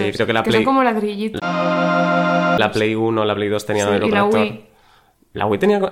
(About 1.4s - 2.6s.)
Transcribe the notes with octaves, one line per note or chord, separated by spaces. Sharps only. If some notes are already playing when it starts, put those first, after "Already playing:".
F3 C4 D#4 F5
D#5
F5
F5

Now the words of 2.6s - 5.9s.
la Play 1, la Play 2 tenían Sí, el y la euroconector. Wii. La Wii tenía...